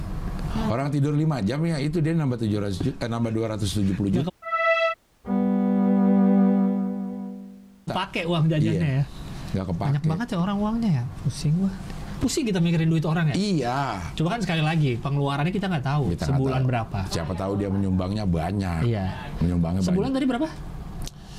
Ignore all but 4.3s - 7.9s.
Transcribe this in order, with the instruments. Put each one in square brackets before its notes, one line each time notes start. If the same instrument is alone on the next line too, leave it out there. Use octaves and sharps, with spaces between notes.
[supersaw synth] E5
[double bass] G3 B3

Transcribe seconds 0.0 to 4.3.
Orang tidur 5 jam ya itu dia nambah 700 juta, eh, nambah 270 Nggak juta.